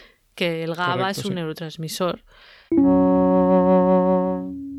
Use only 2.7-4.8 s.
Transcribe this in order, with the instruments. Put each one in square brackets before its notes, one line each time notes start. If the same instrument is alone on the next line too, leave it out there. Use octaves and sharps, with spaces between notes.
[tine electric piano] E4
[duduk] F#3 [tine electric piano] C#4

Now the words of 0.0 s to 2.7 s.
Que el GABA es un neurotransmisor.